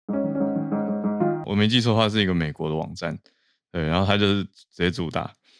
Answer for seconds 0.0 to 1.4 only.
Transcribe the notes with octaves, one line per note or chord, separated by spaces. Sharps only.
G#2 C#4
D#3
G#2 C#4
D#3
G#2
G#2
G#2
D#3 F4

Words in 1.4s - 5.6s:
我没记错的话，是一个美国的网站。对，然后他就是直接主打，